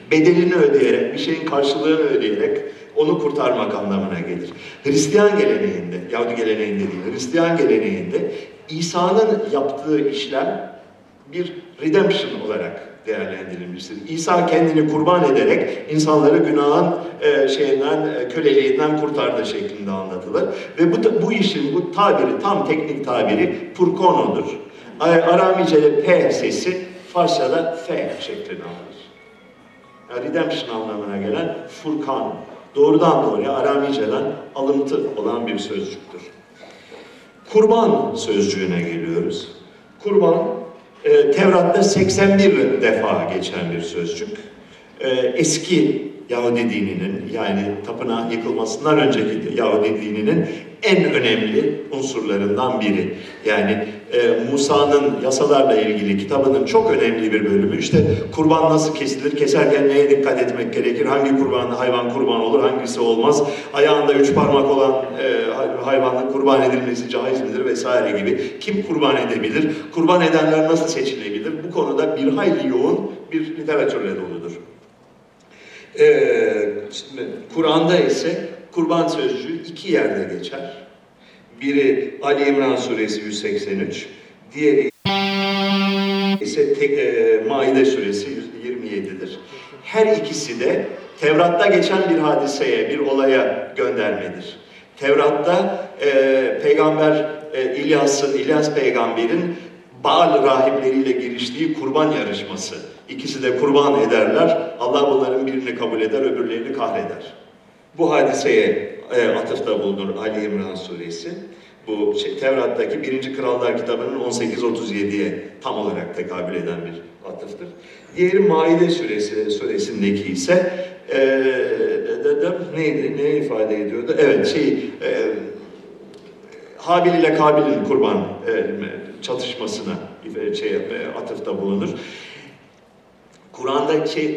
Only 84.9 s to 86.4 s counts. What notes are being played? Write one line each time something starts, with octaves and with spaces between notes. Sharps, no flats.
G3 G4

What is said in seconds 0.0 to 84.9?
Bedelini ödeyerek, bir şeyin karşılığını ödeyerek onu kurtarmak anlamına gelir. Hristiyan geleneğinde, Yahudi geleneğinde değil, Hristiyan geleneğinde İsa'nın yaptığı işlem bir redemption olarak değerlendirilmiştir. İsa kendini kurban ederek insanları günahın e, şeyinden, e, köleliğinden kurtardı şeklinde anlatılır. Ve bu, bu işin bu tabiri, tam teknik tabiri Purkono'dur. Aramice'de P sesi Farsça'da F şeklinde alır. Yani redemption anlamına gelen Furkan, doğrudan doğruya Aramice'den alıntı olan bir sözcüktür. Kurban sözcüğüne geliyoruz. Kurban e, Tevrat'ta 81 defa geçen bir sözcük. E, eski Yahudi dininin yani tapınağın yıkılmasından önceki Yahudi dininin en önemli unsurlarından biri. Yani e, Musa'nın yasalarla ilgili kitabının çok önemli bir bölümü. İşte kurban nasıl kesilir, keserken neye dikkat etmek gerekir, hangi kurban hayvan kurban olur, hangisi olmaz, ayağında üç parmak olan e, hayvanın kurban edilmesi caiz midir vesaire gibi. Kim kurban edebilir, kurban edenler nasıl seçilebilir? Bu konuda bir hayli yoğun bir literatürle doludur. Ee, Kur'an'da ise kurban sözcüğü iki yerde geçer. Biri Ali İmran suresi 183, diğeri